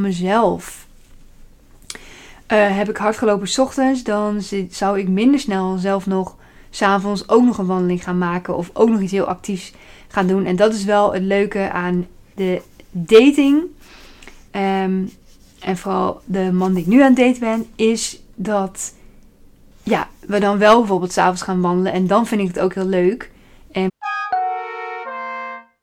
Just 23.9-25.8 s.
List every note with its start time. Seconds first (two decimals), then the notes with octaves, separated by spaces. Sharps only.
24.03 G5 G#5 D#6
24.32 F#4 A4 A#4 F#5
25.05 A#3 C5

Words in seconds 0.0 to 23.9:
mezelf uh, heb ik hard gelopen s ochtends, dan zou ik minder snel zelf nog s'avonds ook nog een wandeling gaan maken. Of ook nog iets heel actiefs gaan doen. En dat is wel het leuke aan de dating. Um, en vooral de man die ik nu aan het daten ben, is dat ja, we dan wel bijvoorbeeld s'avonds gaan wandelen. En dan vind ik het ook heel leuk. En